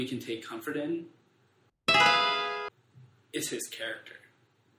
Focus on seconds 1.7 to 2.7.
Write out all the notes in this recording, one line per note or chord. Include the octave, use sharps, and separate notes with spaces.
E5
G#4
B4
F5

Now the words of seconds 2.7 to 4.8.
is His character.